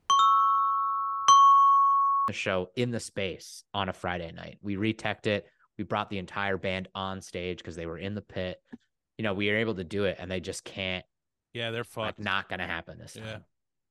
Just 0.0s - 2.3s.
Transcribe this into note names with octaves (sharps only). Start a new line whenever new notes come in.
C#6
E6
C#6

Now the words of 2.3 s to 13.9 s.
the show in the space on a friday night we reteched it we brought the entire band on stage because they were in the pit you know we were able to do it and they just can't Yeah, they're like fucked. not gonna happen this Yeah. time